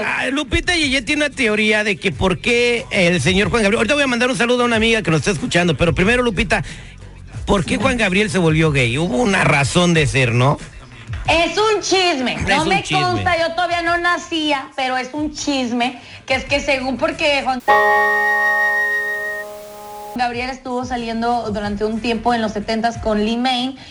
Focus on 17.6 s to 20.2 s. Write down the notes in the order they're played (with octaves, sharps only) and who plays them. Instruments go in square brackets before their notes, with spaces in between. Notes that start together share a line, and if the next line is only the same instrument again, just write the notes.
[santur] G#3 C#5 D6 [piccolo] A#6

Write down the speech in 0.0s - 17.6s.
ah, Lupita Yeye tiene una teoría de que por qué el señor Juan Gabriel. Ahorita voy a mandar un saludo a una amiga que nos está escuchando, pero primero, Lupita, ¿por qué Juan Gabriel se volvió gay? Hubo una razón de ser, ¿no? Es un chisme, no me chisme. consta, yo todavía no nacía, pero es un chisme, que es que según porque Juan